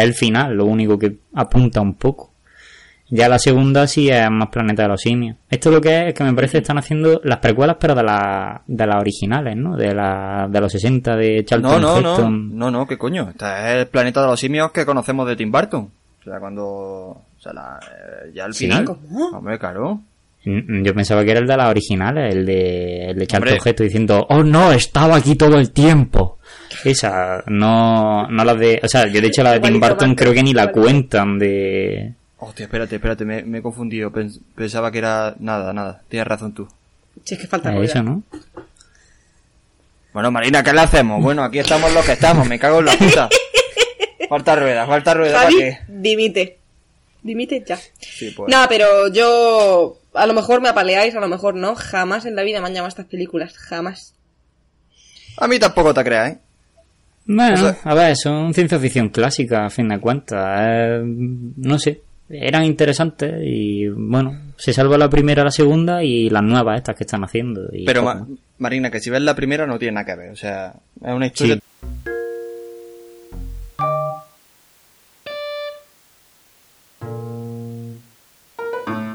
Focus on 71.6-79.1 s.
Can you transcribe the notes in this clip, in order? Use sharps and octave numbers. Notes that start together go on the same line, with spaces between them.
B1
F4 A#4 G#6
F1
D3 D#5 G5 D6
D5
A#2
A#4
B4
A2